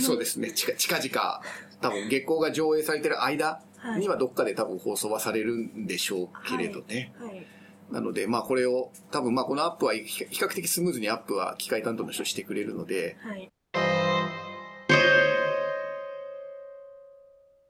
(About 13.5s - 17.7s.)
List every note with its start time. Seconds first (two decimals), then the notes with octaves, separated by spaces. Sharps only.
13.75 G2 E3 F3 E4 C5 D#5
14.89 C5 C#5 D#5